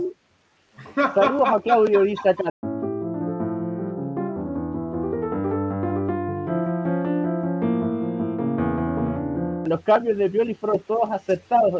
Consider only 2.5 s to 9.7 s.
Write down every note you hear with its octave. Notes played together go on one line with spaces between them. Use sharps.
A2 C#4
A2 G4
F3 E4
D4
F3
A4
A2
F3
G3
C#3
G3 F4
E4
E2 D4
C#4
E2 D4
E2 E4
E4
E2 F4
G4
E2 A#4
A4
G2 A#4
G4
G2 A4
G2
F4
G2
G4
G2 F4
D3
F3 E4
F3
F3 C#4
F3 D4
F3 E4
F3 C#4
A2 A#3
A2
F3
A2
C#3 A#3
E2
E2
C#4
C#3 A#3
C#4
E2 D4
F3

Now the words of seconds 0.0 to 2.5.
eh, saludos a Claudio, dice acá.